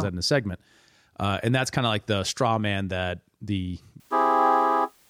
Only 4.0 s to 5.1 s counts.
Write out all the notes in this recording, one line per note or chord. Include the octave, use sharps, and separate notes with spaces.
C4 E4 G4 G#4